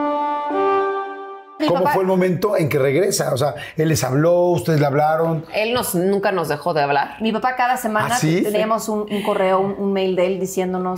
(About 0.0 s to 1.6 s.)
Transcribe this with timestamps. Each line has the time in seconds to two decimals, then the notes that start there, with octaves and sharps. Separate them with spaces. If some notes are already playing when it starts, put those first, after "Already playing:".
Already playing: D4
0.53 G4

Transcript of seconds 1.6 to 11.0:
Mi ¿Cómo papá- fue el momento en que regresa? O sea, él les habló, ustedes le hablaron. él nos, nunca nos dejó de hablar. Mi papá cada semana ¿Ah, sí? teníamos un, un correo, un, un mail de él diciéndonos...